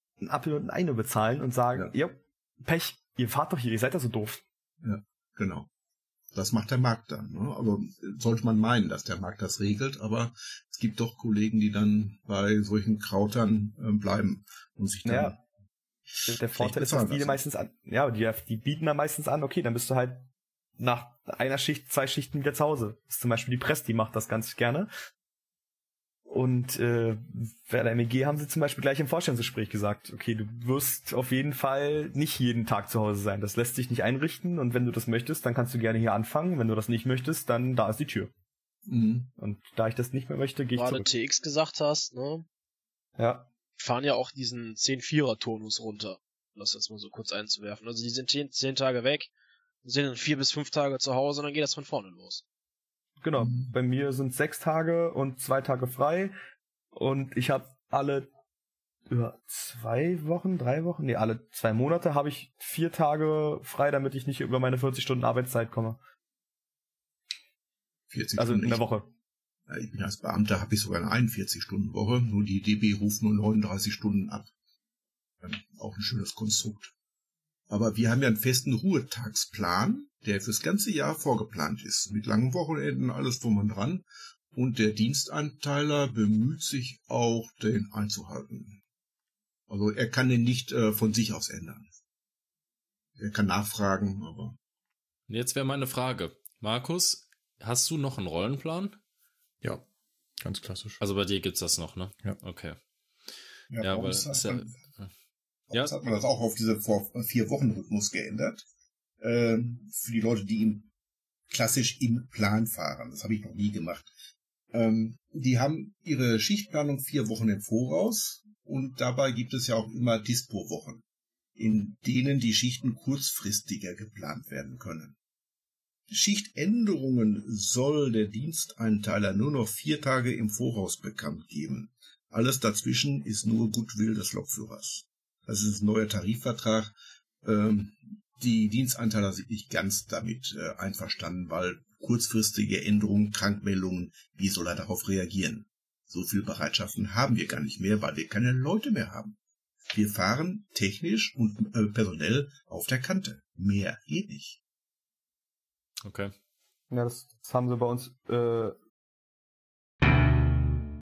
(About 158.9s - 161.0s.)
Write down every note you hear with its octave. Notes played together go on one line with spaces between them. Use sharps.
D2 B2